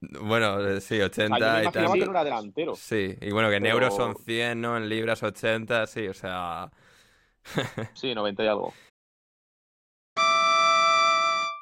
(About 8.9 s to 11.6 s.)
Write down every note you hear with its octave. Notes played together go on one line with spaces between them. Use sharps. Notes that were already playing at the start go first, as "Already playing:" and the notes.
E5 D6